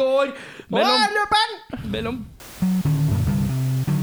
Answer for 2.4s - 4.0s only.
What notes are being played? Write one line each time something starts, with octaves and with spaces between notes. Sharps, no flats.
F#3
D1 D3 D#3 C#4
F#2 A#2 D3
C2 G2 D3 G3
C3
D3 D#3 F#3